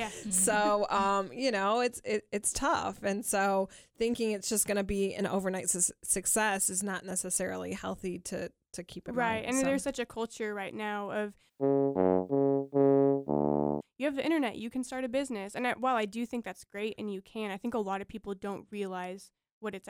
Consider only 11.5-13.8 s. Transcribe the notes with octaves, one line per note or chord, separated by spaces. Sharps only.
C#3
F#2
C#3
C#3
D2